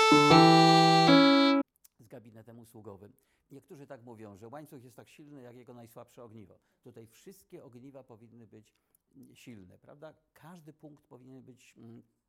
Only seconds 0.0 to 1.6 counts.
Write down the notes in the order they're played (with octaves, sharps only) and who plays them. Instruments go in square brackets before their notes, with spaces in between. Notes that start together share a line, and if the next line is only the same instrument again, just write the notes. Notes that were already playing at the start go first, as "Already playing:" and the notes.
Already playing: [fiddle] A4
[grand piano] D3
[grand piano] E3 [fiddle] G4
[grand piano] C#4 [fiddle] E4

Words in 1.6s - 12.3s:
z gabinetem usługowym. Niektórzy tak mówią, że łańcuch jest tak silny jak jego najsłabsze ogniwo. Tutaj wszystkie ogniwa powinny być silne, prawda? Każdy punkt powinien być mm,